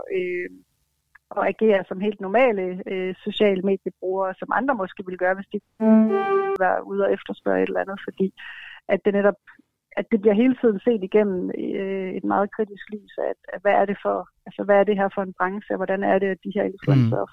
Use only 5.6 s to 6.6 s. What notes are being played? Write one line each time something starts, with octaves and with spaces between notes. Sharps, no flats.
A3
G4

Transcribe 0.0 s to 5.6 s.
øh, at agere som helt normale øh, sociale mediebrugere, som andre måske ville gøre, hvis de